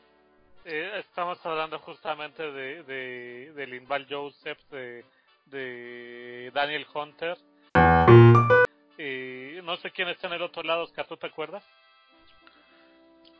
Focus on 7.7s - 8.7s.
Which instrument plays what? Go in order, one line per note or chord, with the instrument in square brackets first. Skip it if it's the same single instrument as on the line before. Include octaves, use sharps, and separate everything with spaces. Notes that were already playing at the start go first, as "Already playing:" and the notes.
[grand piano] E2
A#2
D6
B4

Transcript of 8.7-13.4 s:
Y no sé quién está en el otro lado, Oscar, ¿tú te acuerdas?